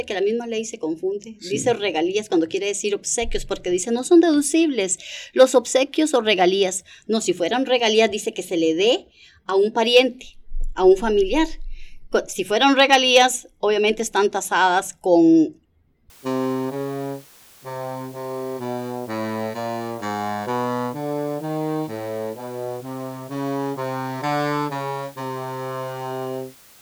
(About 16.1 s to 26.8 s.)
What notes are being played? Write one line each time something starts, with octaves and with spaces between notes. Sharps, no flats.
C3
C#3
C3
C3
B2
A2
A#2
G#2
B2
D3
D#3
A2
B2
C3
C#3
C3
D3
C#3
C3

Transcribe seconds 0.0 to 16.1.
que la misma ley se confunde. Dice regalías cuando quiere decir obsequios, porque dice no son deducibles los obsequios o regalías. No, si fueran regalías, dice que se le dé a un pariente, a un familiar. Si fueran regalías, obviamente están tasadas con